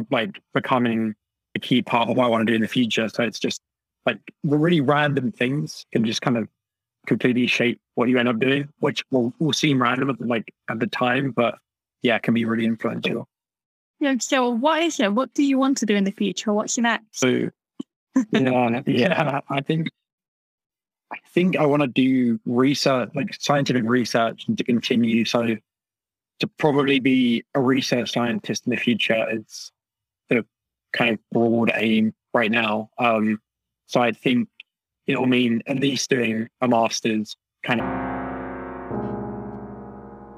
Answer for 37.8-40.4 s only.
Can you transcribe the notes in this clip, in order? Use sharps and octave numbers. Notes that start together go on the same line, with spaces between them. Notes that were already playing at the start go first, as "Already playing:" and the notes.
Already playing: C2 A#2 F#3 C4
C2 A#2 G#3